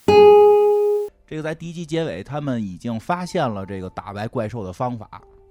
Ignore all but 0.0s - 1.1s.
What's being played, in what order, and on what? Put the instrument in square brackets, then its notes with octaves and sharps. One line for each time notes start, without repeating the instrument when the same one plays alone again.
[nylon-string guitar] G#4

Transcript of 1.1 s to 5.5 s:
这个在第一集结尾，他们已经发现了这个打败怪兽的方法。